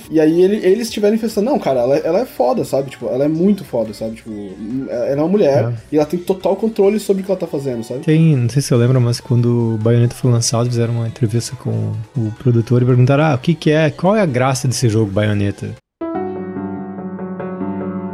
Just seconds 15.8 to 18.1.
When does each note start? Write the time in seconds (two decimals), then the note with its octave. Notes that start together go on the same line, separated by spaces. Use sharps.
16.01 E4
16.14 G2 F#4
16.36 F#3
16.56 G2
16.77 G2
16.98 F#3
17.19 F#3
17.40 F#3
17.61 G2
17.81 F#3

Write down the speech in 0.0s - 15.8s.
E aí ele- eles estiverem pensando, não, cara, ela, ela é foda, sabe? Tipo, ela é muito foda, sabe? Tipo, ela é uma mulher e ela tem total controle sobre o que ela tá fazendo, sabe? Tem, não sei se você lembra, mas quando o Bayonetta foi lançado, fizeram uma entrevista com o produtor e perguntaram: Ah, o que, que é? Qual é a graça desse jogo, Bayonetta?